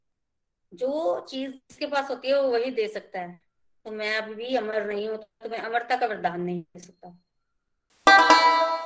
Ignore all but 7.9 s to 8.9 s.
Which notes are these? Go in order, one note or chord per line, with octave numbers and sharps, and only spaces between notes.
G4
E4
E4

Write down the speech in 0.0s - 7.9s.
जो चीज़ उसके पास होती है, वो वही दे सकता है। तो मैं अभी भी अमर नहीं हूँ तो मैं अमरता का वरदान नहीं दे सकता।